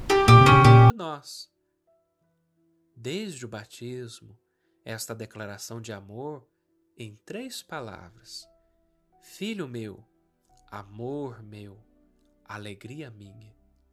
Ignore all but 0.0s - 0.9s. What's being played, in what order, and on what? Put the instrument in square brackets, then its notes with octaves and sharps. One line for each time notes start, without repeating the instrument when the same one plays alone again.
[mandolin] G4
[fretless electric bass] A#2 [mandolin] G4
[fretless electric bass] C3
[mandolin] C#4
[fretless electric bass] C#3
[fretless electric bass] A#2 [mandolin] G4